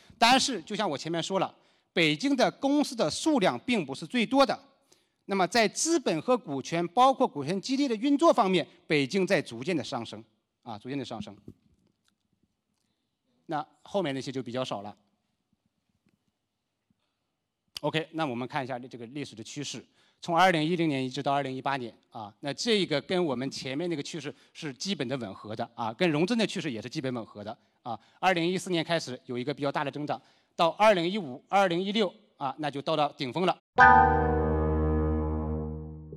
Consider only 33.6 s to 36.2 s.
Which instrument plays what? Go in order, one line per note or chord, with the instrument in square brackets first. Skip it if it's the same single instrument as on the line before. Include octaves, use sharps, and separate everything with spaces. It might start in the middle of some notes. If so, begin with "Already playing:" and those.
[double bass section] D#2 [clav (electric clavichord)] B3 G5 A5